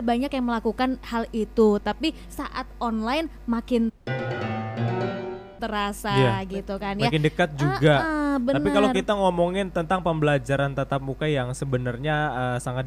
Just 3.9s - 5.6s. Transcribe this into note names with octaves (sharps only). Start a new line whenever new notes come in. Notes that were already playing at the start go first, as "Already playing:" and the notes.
C3
A#2
G2
A2
A#2
F#3
G3